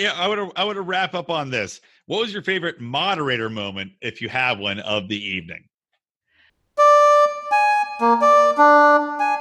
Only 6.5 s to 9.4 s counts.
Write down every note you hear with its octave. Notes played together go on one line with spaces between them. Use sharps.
D5
G#5
A#3
D5
D4
G#5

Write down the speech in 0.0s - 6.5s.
Yeah, I would. I would wrap up on this. What was your favorite moderator moment, if you have one, of the evening?